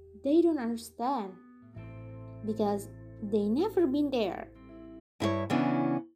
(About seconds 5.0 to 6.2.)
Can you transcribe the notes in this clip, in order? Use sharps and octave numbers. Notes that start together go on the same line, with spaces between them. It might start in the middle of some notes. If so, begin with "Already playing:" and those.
G2 E4 G#4 C#5
C#3 E3 B3 C#4 D4 E4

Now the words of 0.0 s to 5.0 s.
they don't understand because they never been there.